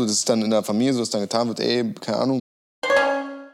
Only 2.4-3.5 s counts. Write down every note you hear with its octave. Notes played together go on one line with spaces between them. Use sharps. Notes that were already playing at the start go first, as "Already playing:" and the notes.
C5
C#5
C#4